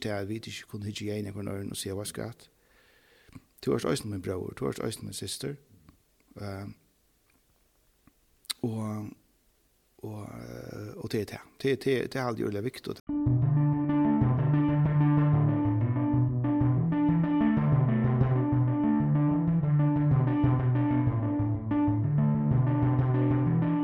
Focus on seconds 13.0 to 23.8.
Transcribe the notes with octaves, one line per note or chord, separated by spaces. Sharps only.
D4
B2
D3
D4
D3
D4
A3
B2
D3
D4
D3
D3
D4
D3
A2
D4
A2
B2
D4
B2
B2
D4
B2
E3
D4
E3
D4
A3
D3
B2
A3
B2
B2
D4
B2
D4
A3
D3
D4
E3
E3
D3
D4
D3
B2
D4
B2
B2
D4
B2
A2
D4
A2
A2
D4
A2
D3
A3
D3
B2
D4
B2
B2
D4
B2
E3
D4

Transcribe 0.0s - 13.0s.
det at vi ikke kunne hitje igjen i nøyren og sier hva skatt. Du er æsne min bror, du er æsne min syster, uh, og och og det er det det det er aldri veldig viktig